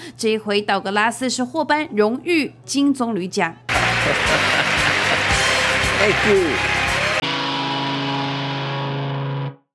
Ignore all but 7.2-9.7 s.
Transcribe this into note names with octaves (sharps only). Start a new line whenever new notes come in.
C#3 E3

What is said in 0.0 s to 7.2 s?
这一回，道格拉斯是获颁荣誉金棕榈奖。Thank you.